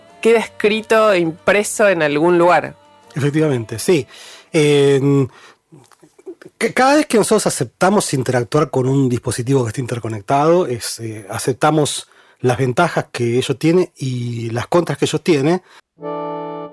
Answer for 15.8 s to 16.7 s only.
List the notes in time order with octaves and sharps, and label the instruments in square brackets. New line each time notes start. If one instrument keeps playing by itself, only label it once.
[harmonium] E3 D4 A4 D5